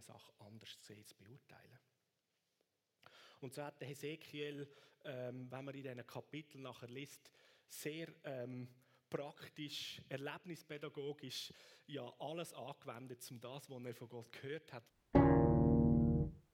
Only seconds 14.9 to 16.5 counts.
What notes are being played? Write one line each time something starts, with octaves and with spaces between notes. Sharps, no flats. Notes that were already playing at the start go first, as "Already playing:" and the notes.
F#1 D#2 A#2 C#4